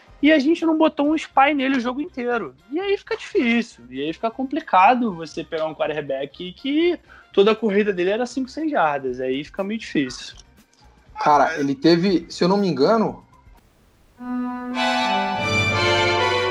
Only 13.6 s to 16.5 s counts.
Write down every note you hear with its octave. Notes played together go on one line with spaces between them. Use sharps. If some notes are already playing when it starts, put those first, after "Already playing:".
B3
C5 E5 F#5 G#5 A5 D6
G3
G1 A2 A3 D5 D6
F4 A4 C5 D5
F#4 B4 B5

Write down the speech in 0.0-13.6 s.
e a gente não botou um spy nele o jogo inteiro. E aí fica difícil, e aí fica complicado você pegar um quarterback que toda a corrida dele era 5, 6 jardas, aí fica meio difícil. Cara, ele teve, se eu não me engano,